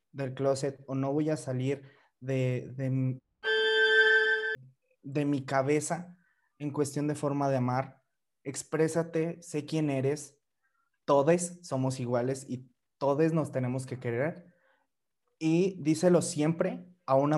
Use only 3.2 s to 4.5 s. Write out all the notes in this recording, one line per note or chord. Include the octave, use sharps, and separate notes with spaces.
A4 G6 A6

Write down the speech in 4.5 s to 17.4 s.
de, mi cabeza en cuestión de forma de amar. Exprésate, sé quién eres, todos somos iguales y todos nos tenemos que querer. Y díselo siempre a una